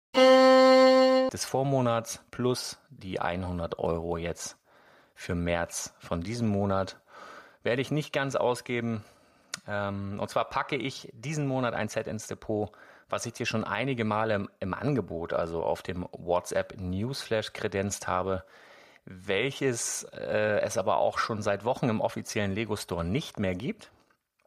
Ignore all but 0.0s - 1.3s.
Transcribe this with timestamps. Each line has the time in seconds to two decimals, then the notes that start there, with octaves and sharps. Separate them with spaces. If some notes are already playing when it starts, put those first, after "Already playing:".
0.15 C4